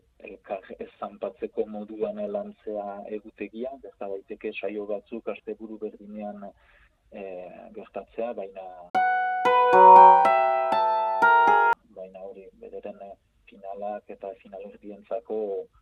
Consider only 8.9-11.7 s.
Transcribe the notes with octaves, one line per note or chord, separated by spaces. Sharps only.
F#5
B4
F#3
G5
E5
A5
A#4
G#4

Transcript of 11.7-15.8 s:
baina hori bederen finalak eta finalerdientzako